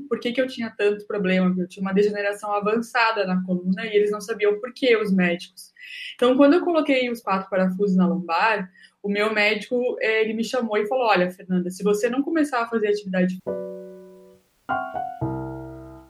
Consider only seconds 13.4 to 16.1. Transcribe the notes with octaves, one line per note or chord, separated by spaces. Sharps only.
F#3 B4 D5
E5 F#5 G5 C6 C#6 F6
F5 F#5
C2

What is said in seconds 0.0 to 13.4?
por que, que eu tinha tanto problema, eu tinha uma degeneração avançada na coluna e eles não sabiam por que, os médicos. Então, quando eu coloquei os quatro parafusos na lombar, o meu médico ele me chamou e falou: Olha, Fernanda, se você não começar a fazer atividade